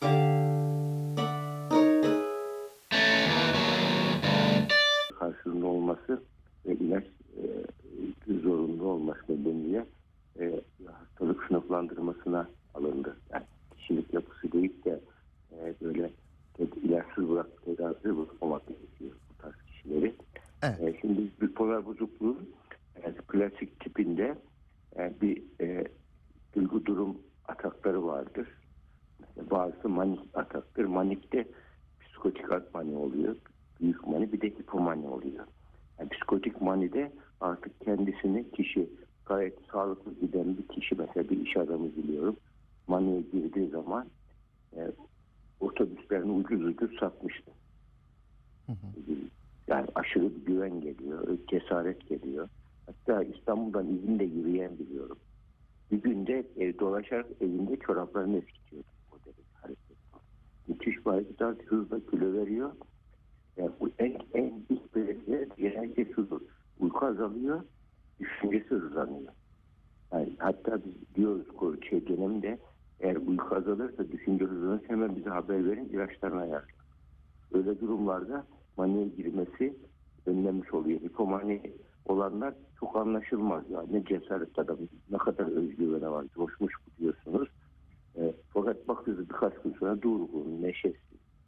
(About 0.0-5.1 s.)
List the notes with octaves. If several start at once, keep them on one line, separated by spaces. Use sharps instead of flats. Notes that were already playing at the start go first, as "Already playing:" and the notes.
D3 G4 F5 D6
D5 E5 F#5 B5
D#4 A#4 C#5
G#4 B4 E5
A3 C#4
D#2 E3
D#2 F#3
D2 G2
D5